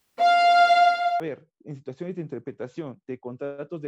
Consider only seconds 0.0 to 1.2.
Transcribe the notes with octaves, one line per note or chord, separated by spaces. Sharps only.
F5